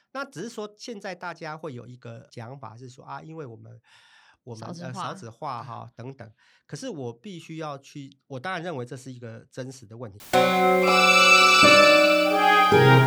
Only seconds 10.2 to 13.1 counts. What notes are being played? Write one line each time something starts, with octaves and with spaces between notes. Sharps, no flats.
F#3 C4
D6 E6 F#6
D#4 D5
G#4 G5
C3 E3 G#4 A#4